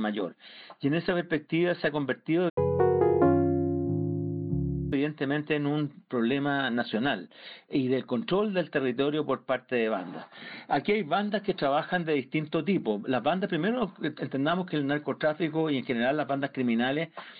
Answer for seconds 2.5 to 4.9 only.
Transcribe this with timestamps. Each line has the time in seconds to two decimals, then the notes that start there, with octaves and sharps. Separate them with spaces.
2.57 F#2 C#3 F3 G#4 B4
2.79 F#4 A#4
3.01 F4 G#4
3.22 F#2 D#3 C#4 F4
3.87 G#2 D#3
4.50 C#2 C#3 F3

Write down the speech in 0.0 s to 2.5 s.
mayor. Y en esa perspectiva se ha convertido